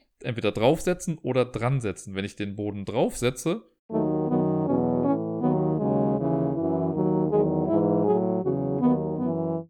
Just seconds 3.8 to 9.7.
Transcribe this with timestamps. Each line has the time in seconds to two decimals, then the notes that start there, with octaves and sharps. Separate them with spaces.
3.90 D#2 D#3 F#3 A3
4.28 F#2 D#3 F#3 B3
4.66 E2 B2 F#3 C#4
5.03 A2 E3 C#4
5.41 D#2 D#3 F#3 B3
5.78 D#2 C#3 F#3 G#3
6.17 D#2 C#3 E3
6.54 F#2 E3
6.92 D#2 D#3 F#3
7.30 E2 D#3 F#3 G#3
7.67 G#2 E3 E4
8.05 A2 F#3 G#4
8.42 E2 C#3 F#3 F#4
8.80 D#2 D#3 F#3 B3
9.18 F#2 E3 B3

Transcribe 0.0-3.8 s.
entweder draufsetzen oder dran setzen. Wenn ich den Boden draufsetze,